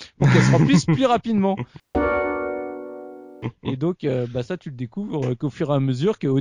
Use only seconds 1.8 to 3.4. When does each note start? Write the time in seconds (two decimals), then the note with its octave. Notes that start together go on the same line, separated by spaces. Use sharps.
1.95 B3 D4 F#4 A#4 D5 F#5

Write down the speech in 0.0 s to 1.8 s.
pour qu'elle se remplisse plus rapidement.